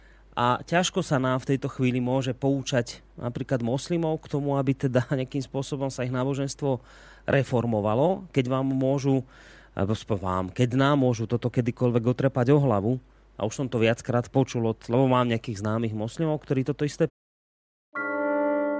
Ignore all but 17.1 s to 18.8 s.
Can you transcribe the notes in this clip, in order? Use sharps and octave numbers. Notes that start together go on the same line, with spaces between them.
G#2 D4 C#6 F6 B6